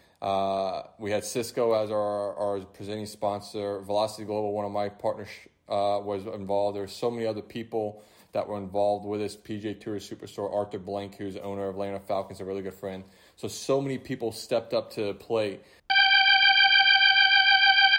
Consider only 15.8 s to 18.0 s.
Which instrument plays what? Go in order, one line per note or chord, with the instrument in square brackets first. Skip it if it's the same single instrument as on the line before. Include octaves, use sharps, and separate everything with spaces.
[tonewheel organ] G5 G6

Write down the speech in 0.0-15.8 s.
Uh, we had cisco as our, our presenting sponsor velocity global one of my partners uh, was involved there were so many other people that were involved with this pj tour superstore arthur blank who's owner of atlanta falcons a really good friend so so many people stepped up to the plate